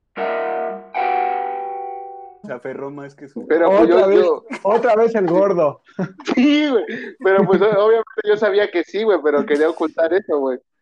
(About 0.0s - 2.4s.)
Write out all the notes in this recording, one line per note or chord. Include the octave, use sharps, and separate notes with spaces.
G3 F4 A#4 D#5 E5 F#5
F#4 G4 B4 F#5 G5